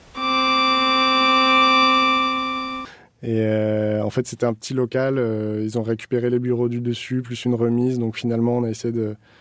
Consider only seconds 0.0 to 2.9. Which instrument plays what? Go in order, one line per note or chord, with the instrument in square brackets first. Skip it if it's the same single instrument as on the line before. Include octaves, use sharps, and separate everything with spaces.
[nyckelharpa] C4 D6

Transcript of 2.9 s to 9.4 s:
Et euh, en fait, c'était un petit local. Euh, ils ont récupéré les bureaux du dessus, plus une remise. Donc finalement, on a essayé de